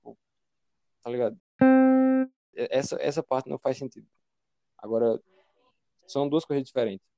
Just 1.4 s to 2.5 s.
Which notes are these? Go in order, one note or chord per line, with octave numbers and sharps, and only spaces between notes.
C4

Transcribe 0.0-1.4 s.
Pô. Tá ligado?